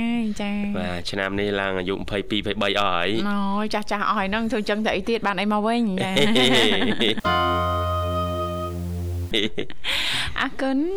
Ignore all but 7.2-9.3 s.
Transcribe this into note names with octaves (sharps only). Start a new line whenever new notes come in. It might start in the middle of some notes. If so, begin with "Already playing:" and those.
F2 F4 D#5 F#5